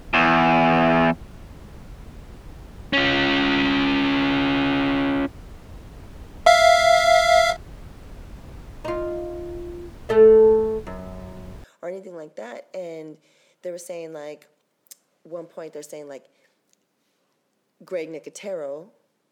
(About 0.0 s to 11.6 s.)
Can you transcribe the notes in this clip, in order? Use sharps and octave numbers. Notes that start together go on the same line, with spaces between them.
E2
C#4 F4
E5 F5
D#4 F4
A3 A4 E5
F#2